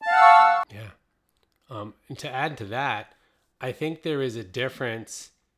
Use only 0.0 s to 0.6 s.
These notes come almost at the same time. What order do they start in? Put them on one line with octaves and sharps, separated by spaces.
A5 F5 F#5 E6 C#6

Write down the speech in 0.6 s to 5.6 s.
Yeah. Um, and to add to that, I think there is a difference